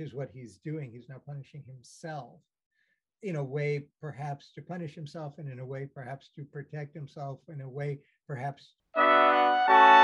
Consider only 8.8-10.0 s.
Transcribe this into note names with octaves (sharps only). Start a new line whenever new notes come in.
B3 D4 F#4 E5
F#5
A3 C#4 F#4 A5